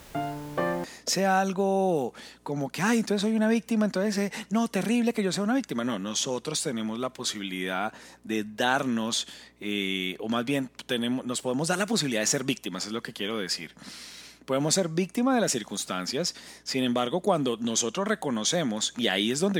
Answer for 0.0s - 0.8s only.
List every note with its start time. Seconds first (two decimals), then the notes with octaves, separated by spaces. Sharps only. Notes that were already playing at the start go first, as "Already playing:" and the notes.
0.15 D3 F5
0.57 F3 C4 D5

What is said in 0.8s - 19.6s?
sea algo como que, ay, entonces soy una víctima, entonces, eh, no, terrible que yo sea una víctima. No, nosotros tenemos la posibilidad de darnos eh, o más bien tenemos, nos podemos dar la posibilidad de ser víctimas, es lo que quiero decir. Podemos ser víctimas de las circunstancias, sin embargo, cuando nosotros reconocemos, y ahí es donde